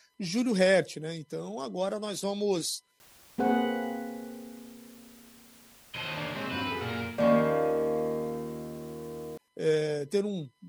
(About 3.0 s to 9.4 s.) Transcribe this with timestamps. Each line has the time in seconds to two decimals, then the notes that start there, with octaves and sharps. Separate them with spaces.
3.38 A#3 C4 G#4 B4 F#5
5.95 D#2 C4 D#5 A5
6.17 C3 A#3 D4
6.35 G#3 C4 G#4 C5 C#5
6.52 G2 F4 F#4 B4
6.67 F#2 G#4 A4
6.82 A#2 A#4
7.18 D#2 D#3 F3 C#4 D5